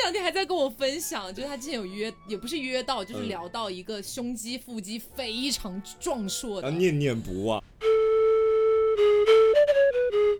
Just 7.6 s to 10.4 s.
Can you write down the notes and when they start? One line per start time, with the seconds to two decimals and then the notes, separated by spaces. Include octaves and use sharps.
7.83 A4
8.97 G#4
9.26 A4
9.55 D5
9.67 D5
9.74 C#5
9.92 B4
10.11 G#4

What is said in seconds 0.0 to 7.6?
这两天还在跟我分享，就是他之前有约，也不是约到，就是聊到一个胸肌、腹肌非常壮硕的，念念不忘。